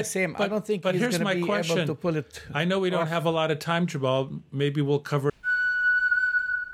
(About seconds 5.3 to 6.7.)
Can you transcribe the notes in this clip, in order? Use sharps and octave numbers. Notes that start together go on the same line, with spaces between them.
F#6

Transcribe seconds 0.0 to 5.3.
but- same. I but- don't think but here's going my to be question. able to pull it. I know we don't have a lot of time, Jamal. Maybe we'll cover